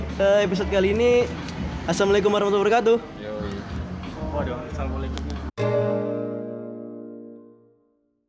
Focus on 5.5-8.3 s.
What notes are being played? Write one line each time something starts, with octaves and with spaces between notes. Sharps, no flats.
A#2 G#3 D4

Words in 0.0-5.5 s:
eh, episode kali ini. Assalamualaikum warahmatullahi wabarakatuh. Yoi. Waduh, assalamualaikum.